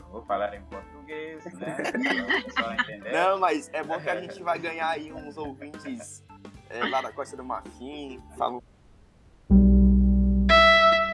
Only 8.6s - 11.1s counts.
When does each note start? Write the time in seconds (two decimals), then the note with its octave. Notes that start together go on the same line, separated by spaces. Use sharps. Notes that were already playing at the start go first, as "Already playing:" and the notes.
9.50 B1 G3
10.49 E5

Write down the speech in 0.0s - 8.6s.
vou falar em português, né? Não, mas é bom que a gente vai ganhar aí uns ouvintes é, lá da Costa do Marfim, falam